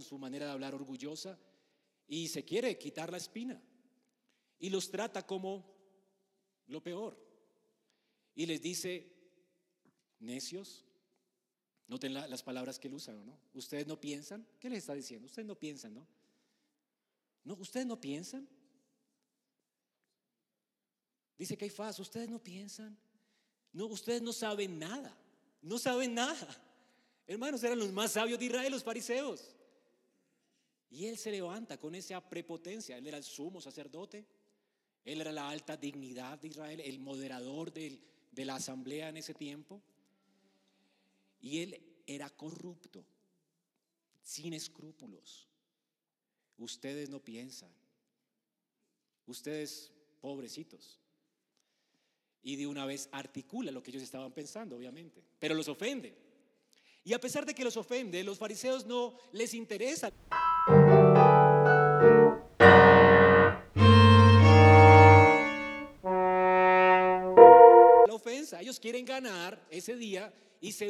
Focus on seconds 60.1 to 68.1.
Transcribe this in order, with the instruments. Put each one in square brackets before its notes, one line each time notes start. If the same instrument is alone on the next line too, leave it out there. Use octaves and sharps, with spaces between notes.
[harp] B5 C6 E6 G6 G#6
F#1 D3 G3 B3 A#4 C5
F#4 G4 D5 E5
G#4 A4 B4 G5 B5 G#6
F#5 E6 F#6 G#6
A3 D4 F#4 A#4
[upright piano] F#1 C2 D5 F#5 A#6
[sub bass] G2 [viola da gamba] A3 A#3 C5
[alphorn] D#3 [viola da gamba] D4 C#5
[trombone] F#3
[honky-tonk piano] F4 A#4 B4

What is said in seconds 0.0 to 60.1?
su manera de hablar orgullosa y se quiere quitar la espina. Y los trata como lo peor. Y les dice, necios, noten las palabras que él usa, ¿no? Ustedes no piensan, ¿qué les está diciendo? Ustedes no piensan, ¿no? No, ustedes no piensan. Dice Caifás, ustedes no piensan. No, ustedes no saben nada. No saben nada. Hermanos, eran los más sabios de Israel, los fariseos. Y él se levanta con esa prepotencia. Él era el sumo sacerdote. Él era la alta dignidad de Israel, el moderador de la asamblea en ese tiempo. Y él era corrupto, sin escrúpulos. Ustedes no piensan. Ustedes, pobrecitos. Y de una vez articula lo que ellos estaban pensando, obviamente. Pero los ofende. Y a pesar de que los ofende, los fariseos no les interesa